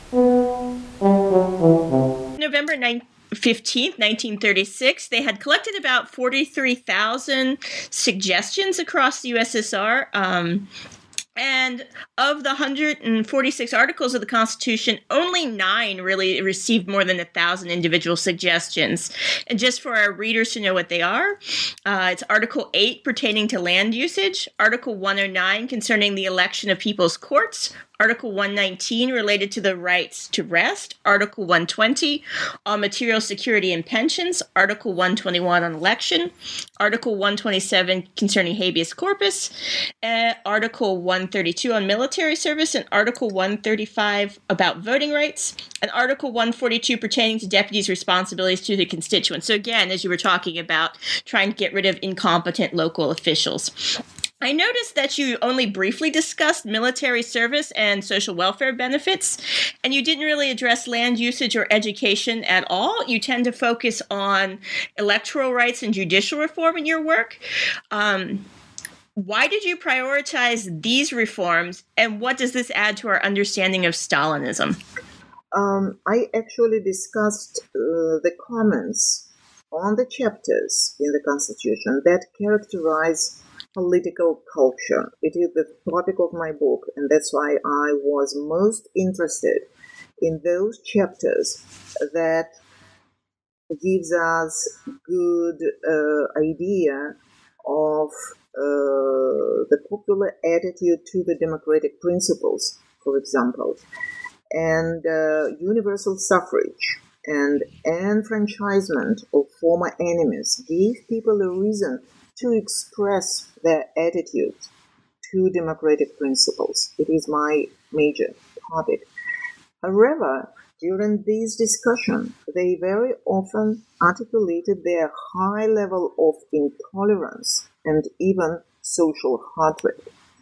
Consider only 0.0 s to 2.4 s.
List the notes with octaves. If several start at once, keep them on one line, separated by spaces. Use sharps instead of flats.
B3
G3
F#3
E3
C3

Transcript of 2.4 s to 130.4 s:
November 9th, 15th, 1936, they had collected about 43,000 suggestions across the USSR. Um, and of the 146 articles of the Constitution, only nine really received more than a thousand individual suggestions. And just for our readers to know what they are, uh, it's Article 8 pertaining to land usage, Article 109 concerning the election of people's courts, Article 119 related to the rights to rest, Article 120 on material security and pensions, Article 121 on election, Article 127 concerning habeas corpus, uh, Article 132 on military service, and Article 135 about voting rights, and Article 142 pertaining to deputies' responsibilities to the constituents. So, again, as you were talking about, trying to get rid of incompetent local officials. I noticed that you only briefly discussed military service and social welfare benefits, and you didn't really address land usage or education at all. You tend to focus on electoral rights and judicial reform in your work. Um, why did you prioritize these reforms, and what does this add to our understanding of Stalinism? Um, I actually discussed uh, the comments on the chapters in the Constitution that characterize political culture. It is the topic of my book, and that's why I was most interested in those chapters that gives us good uh, idea of uh, the popular attitude to the democratic principles, for example, and uh, universal suffrage and enfranchisement of former enemies gave people a reason to express their attitude to democratic principles. It is my major topic. However, during these discussions, they very often articulated their high level of intolerance and even social hatred.